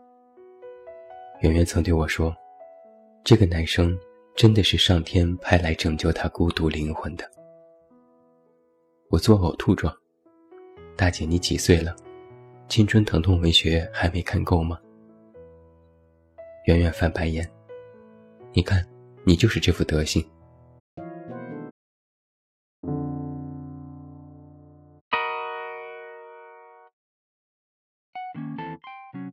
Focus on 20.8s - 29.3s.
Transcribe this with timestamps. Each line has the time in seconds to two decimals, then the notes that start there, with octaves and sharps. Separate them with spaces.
20.97 E3 F3 E4 C#5 D#5 F5
21.28 B2 A#3 B4 C5 F#5
21.49 D#3 G#3 D4 A4
22.83 F2 D3
25.13 F#4 A#4 D#5 B5
28.15 F#5
28.35 D3 D#3 A#3 C#4
28.58 D#2 E3 C4 A4 A5
28.84 G5 C6
29.13 C3 F#3 C#4